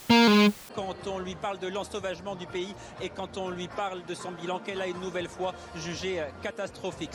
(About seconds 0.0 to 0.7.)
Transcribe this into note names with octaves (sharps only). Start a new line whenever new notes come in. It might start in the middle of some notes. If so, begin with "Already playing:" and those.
A#3
G#3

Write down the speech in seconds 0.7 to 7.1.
quand on lui parle de l'ensauvagement du pays et quand on lui parle de son bilan qu'elle a une nouvelle fois jugé catastrophique?